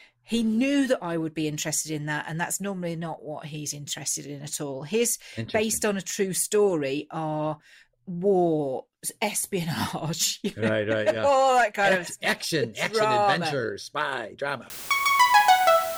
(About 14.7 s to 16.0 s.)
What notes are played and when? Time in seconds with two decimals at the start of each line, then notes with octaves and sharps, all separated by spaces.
14.91 C#6
15.06 C#6
15.19 B5
15.34 G#5
15.48 F#5
15.67 E5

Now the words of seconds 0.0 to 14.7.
he knew that I would be interested in that, and that's normally not what he's interested in at all. His based on a true story are war, espionage. you know, Right, right, yeah. All that kind of Ac- action, the action, drama. adventure, spy, drama.